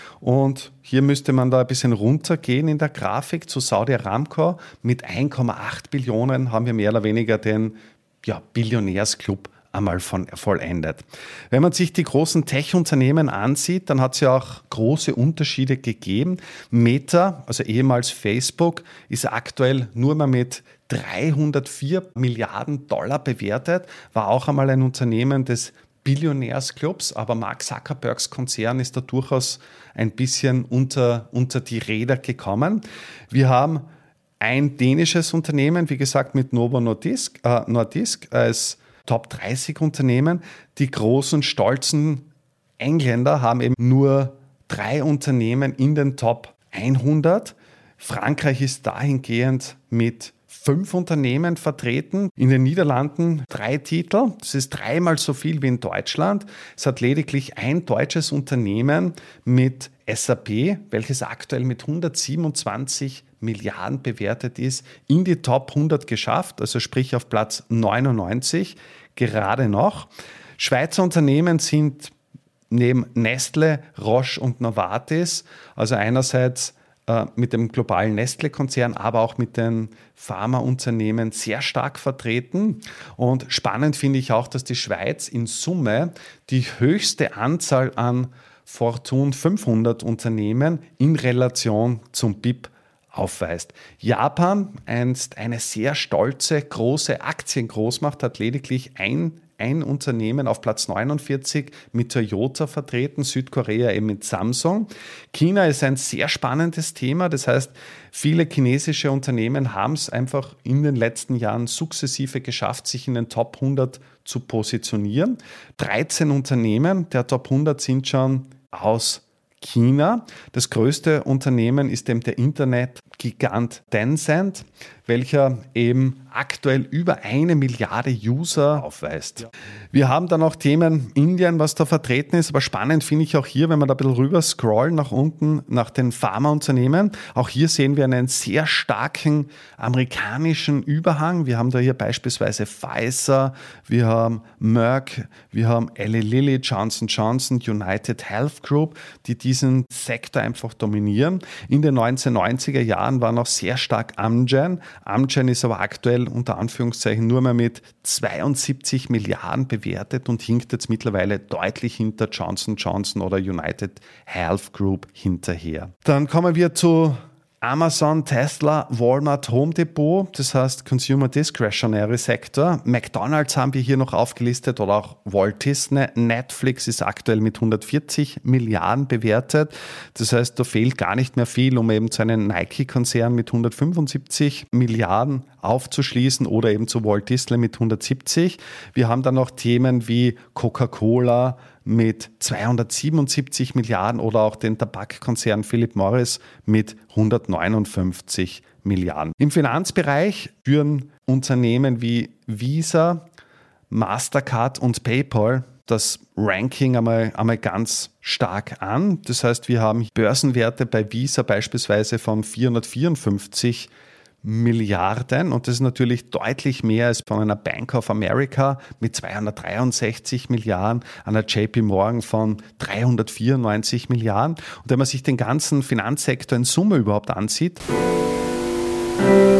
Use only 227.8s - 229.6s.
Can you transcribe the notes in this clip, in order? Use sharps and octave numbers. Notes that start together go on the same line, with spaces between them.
D3 F3 B3
C3 G3 C4 G4